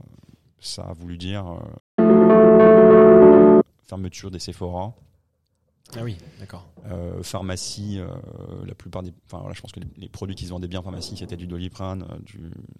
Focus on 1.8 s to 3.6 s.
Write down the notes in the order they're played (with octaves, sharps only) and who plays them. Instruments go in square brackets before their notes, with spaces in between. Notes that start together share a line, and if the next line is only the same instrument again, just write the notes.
[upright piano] F3 [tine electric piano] A3
[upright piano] F#3
F3
[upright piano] F#3 [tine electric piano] A3
[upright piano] F3
[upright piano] F#3 [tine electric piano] A3
[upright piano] F3
F#3
[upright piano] F3 [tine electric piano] A3
[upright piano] F#3
F3
[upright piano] F#3 [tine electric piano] D4
[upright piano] F3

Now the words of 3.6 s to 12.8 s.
fermeture des Sephora Ah oui, d'accord. Euh, pharmacie, euh, la plupart des, enfin voilà, je pense que les, les produits qui se vendaient bien en pharmacie, c'était du doliprane, euh, du,